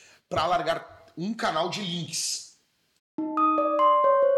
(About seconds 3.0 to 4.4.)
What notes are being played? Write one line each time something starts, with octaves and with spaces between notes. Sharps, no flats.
D#4
D#6
D5
C6
C#5
C5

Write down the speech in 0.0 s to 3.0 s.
para largar um canal de links.